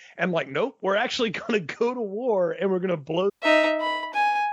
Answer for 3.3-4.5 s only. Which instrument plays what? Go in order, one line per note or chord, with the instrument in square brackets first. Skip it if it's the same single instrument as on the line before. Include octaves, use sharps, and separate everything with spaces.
[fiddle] D#4 E5
B5
G#5